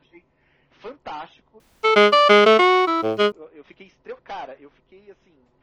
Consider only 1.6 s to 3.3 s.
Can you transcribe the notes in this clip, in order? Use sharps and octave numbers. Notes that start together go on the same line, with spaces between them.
A4
G#3
D5
G#3
A3
F#4
E4
A2
G#3